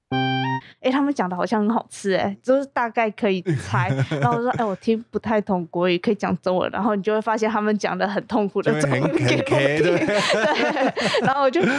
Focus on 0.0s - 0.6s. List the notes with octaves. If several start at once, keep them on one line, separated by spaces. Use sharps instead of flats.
C3 G5
A#5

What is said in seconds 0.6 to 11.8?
哎、欸，他们讲的好像很好吃，哎，就是大概可以猜。然后我说，哎、欸，我听不太懂国语，可以讲中文。然后你就会发现他们讲的很痛苦的中文给我听。对，然后我就，